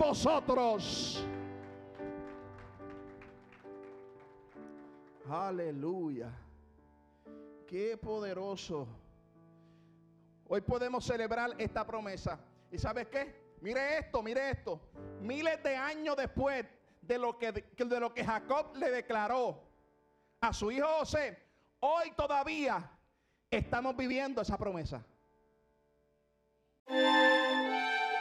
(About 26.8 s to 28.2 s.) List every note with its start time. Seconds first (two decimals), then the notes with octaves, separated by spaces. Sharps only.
26.90 C4 D#4 C5 A5 A6
27.64 A4 F#5 G5